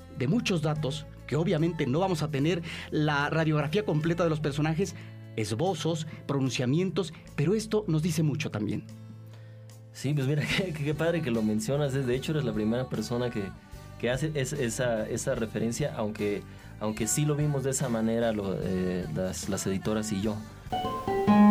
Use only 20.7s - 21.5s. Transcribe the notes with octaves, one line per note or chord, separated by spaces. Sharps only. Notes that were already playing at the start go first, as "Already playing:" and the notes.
F#5
C5
G4
G#3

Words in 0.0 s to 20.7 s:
de muchos datos, que obviamente no vamos a tener la radiografía completa de los personajes, esbozos, pronunciamientos, pero esto nos dice mucho también. Sí, pues mira, qué, padre que lo mencionas. De hecho, eres la primera persona que, hace esa, referencia, aunque, aunque sí lo vimos de esa manera eh, las, editoras y yo.